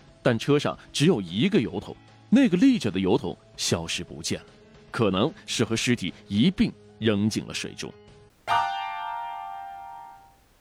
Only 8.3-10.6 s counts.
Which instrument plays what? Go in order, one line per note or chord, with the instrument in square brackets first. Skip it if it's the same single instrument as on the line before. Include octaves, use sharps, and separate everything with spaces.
[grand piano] F5 G5 A5 A#5 D6 F#6